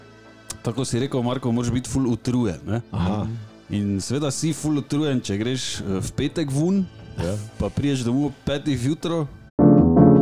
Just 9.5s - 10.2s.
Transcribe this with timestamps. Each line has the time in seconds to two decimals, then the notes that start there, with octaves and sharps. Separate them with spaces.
9.59 C#3 F3 A3 D4
9.77 E2
9.96 C#3 F3 A3 D4